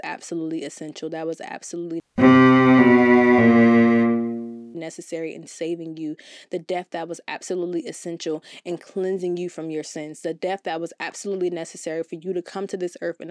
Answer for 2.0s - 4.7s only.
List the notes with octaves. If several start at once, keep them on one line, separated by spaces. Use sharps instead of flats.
C3
B2
A#2